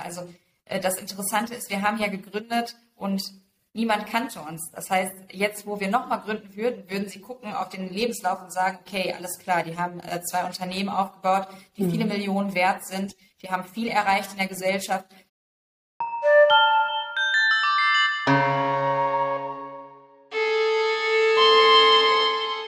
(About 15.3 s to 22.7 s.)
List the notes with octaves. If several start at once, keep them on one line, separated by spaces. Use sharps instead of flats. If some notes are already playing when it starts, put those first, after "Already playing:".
A#5
D5
A5 F6 G7
G6
A6
E6
D6
C7
F#7
C#3 C#5 A#5
G#4 A4
C6